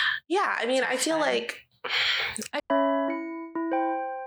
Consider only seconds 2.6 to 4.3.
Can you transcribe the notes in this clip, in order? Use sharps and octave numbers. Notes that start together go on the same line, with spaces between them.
C#4 C#5 E5 B5
E4 C#7
E4
C5 G5